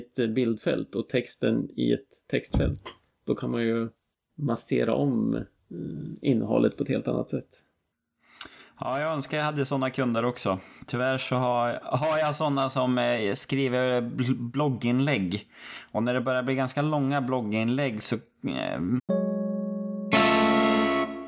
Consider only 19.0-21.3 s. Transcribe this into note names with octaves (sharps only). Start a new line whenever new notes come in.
F#3 G#3 C#5
A3 C#4 F4 E5 A5 C#6 E6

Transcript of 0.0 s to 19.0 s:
ett bildfält och texten i ett textfält, då kan man ju massera om eh, innehållet på ett helt annat sätt. Ja, jag önskar jag hade sådana kunder också. Tyvärr så har, har jag sådana som eh, skriver blogginlägg. Och när det börjar bli ganska långa blogginlägg så eh,